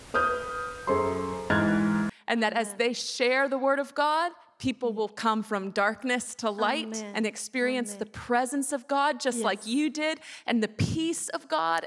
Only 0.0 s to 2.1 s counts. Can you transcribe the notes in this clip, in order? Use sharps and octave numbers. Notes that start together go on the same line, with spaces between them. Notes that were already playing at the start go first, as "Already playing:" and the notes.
B4 D#6 F6 G6
F#2 G#4 A4 C5 C6
G#2 E3 F6 F#6 G#6 A6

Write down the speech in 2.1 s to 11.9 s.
and that as they share the word of God. People will come from darkness to light Amen. and experience the presence of God just like you did, and the peace of God